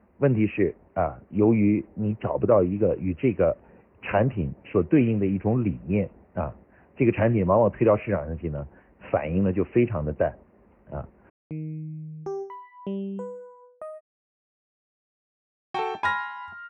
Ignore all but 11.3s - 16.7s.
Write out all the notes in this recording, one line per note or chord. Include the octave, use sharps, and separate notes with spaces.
D#3
G4
B5
G3
B4
D#5
F#4 A4 G5 A5
G#5 B5 C6 F6 A#6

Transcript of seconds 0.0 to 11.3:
问题是啊，由于你找不到一个与这个产品所对应的一种理念啊。这个产品往往推到市场上去呢，反应呢就非常的淡啊